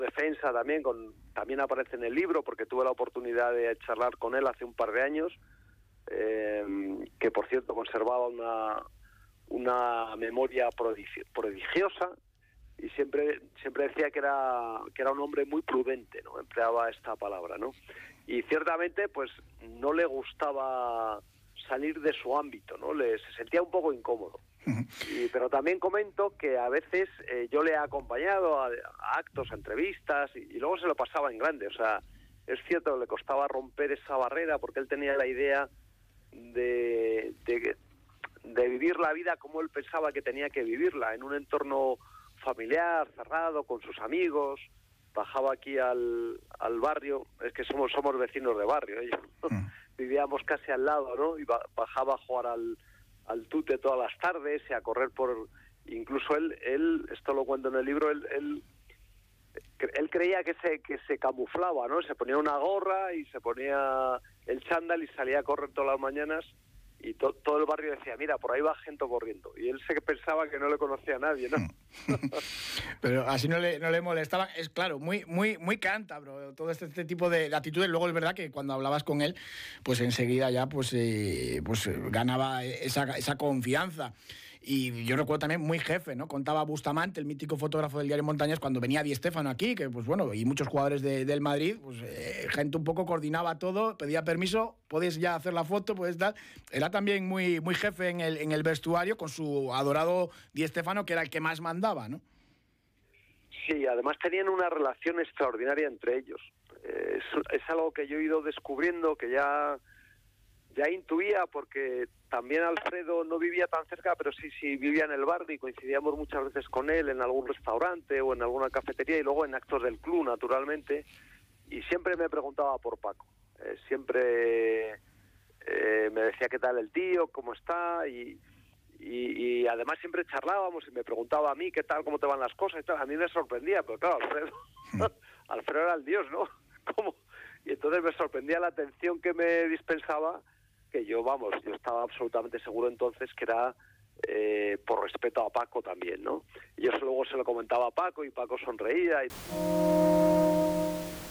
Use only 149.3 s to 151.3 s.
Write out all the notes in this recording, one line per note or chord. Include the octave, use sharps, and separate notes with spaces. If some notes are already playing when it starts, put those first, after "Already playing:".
F3 D#4